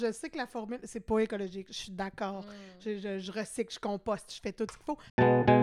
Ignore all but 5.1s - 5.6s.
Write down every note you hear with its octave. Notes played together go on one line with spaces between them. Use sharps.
B2 G#3 B3 A5
B2 G#3 G#5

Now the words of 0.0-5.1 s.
Je sais que la formule, c'est pas écologique. Je suis d'accord. Mm. Je, je- je recycle, je composte, je fais tout ce qu'il faut.